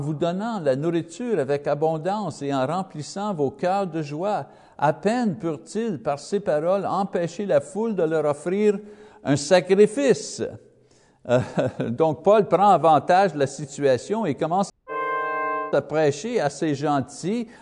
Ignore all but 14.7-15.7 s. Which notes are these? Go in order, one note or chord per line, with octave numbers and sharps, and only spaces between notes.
D3 D#3 C5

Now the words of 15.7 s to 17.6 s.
à prêcher à ces gentils